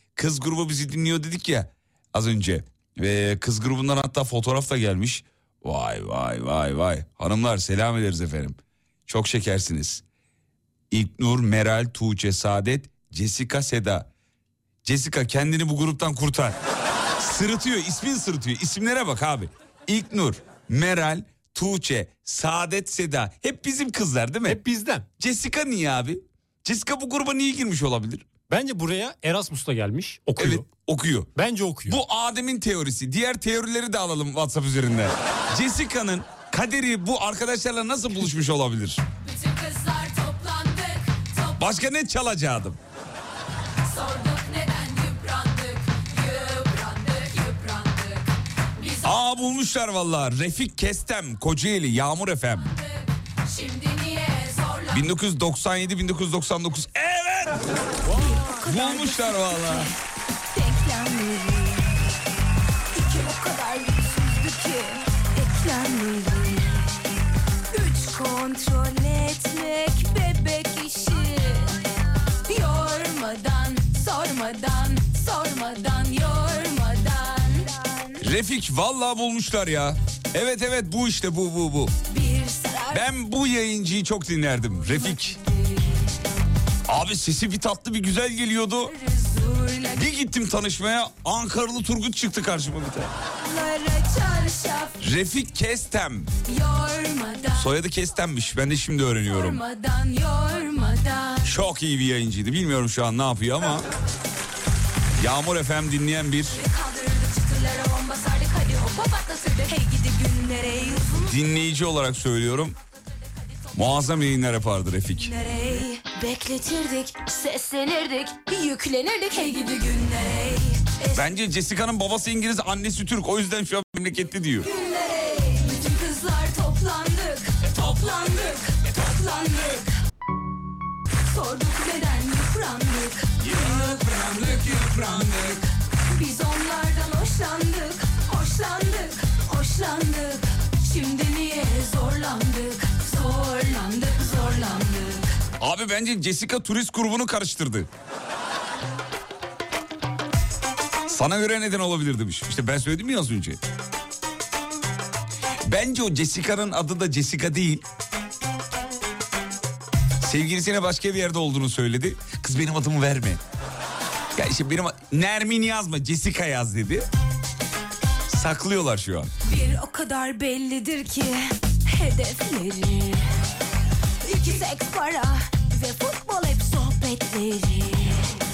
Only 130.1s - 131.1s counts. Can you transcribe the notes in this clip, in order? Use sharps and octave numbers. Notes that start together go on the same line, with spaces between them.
B5
D2 D3 F#3 C#6
C#6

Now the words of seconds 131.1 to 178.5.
Sorduk neden yıprandık Yıprandık, yıprandık Biz onlardan hoşlandık, hoşlandık, hoşlandık Abi bence Jessica turist grubunu karıştırdı. Sana göre neden olabilir demiş. İşte ben söyledim ya az önce. Bence o Jessica'nın adı da Jessica değil. Sevgilisine başka bir yerde olduğunu söyledi. Kız benim adımı verme. Ya işte benim Nermin yazma Jessica yaz dedi. Saklıyorlar şu an. Bir o kadar bellidir ki hedefleri seks para ve futbol hep sohbetleri